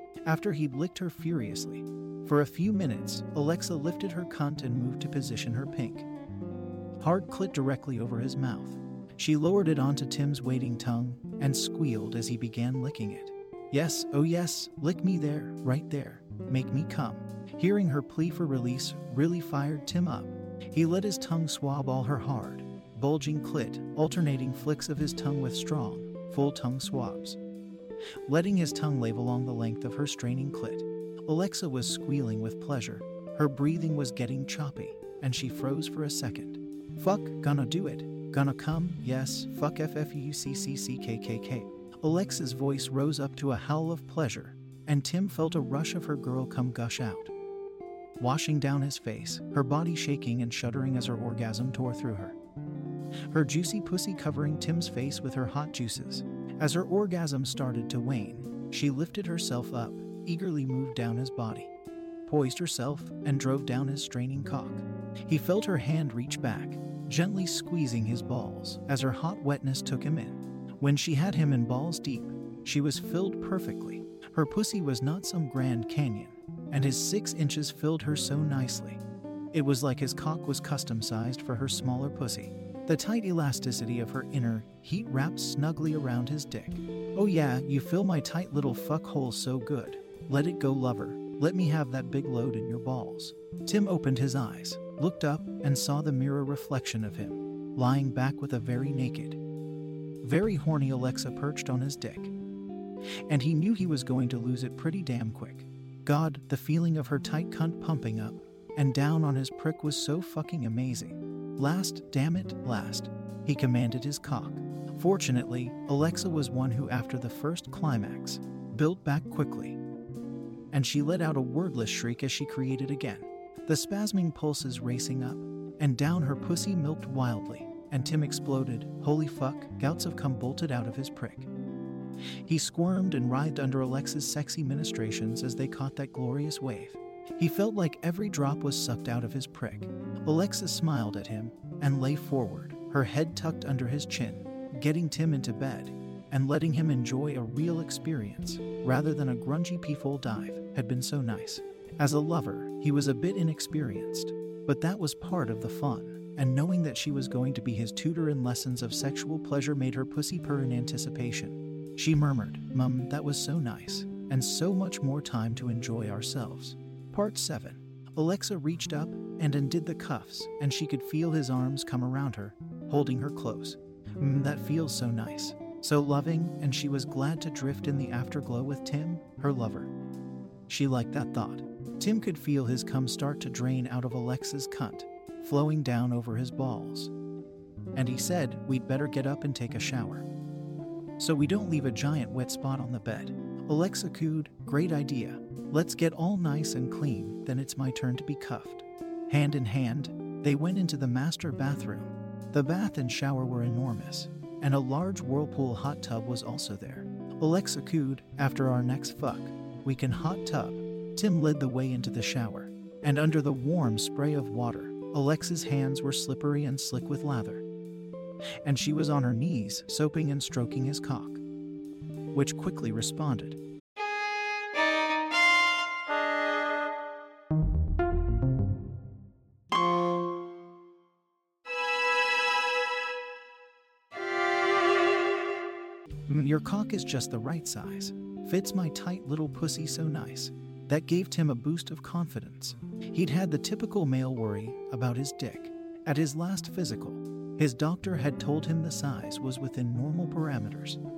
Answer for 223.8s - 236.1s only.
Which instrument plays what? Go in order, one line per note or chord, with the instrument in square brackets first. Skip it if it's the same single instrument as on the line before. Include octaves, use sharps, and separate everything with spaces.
[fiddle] G#4
D#4 D5
F5 C6
[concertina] D4 [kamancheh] G#4 D#5
[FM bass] D#3
G1
D#2
E1
F4
E1
A1
C3
G2
[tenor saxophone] F3 [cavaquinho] C6 C#6
[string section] B4 G#5 B5 E6 G#6
[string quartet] F4 G4 D5 E5 F5